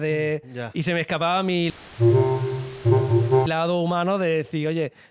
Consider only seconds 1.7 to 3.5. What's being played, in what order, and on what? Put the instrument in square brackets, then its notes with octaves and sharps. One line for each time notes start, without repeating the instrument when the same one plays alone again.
[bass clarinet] A#2
C3
A#2
C3
A#2
C3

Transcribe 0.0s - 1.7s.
de... Ya. Y se me escapaba mi